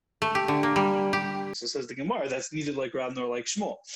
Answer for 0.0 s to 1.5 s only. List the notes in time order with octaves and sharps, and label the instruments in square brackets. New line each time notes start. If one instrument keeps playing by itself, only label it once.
[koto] A3
G4
D3
A#3
G3
G4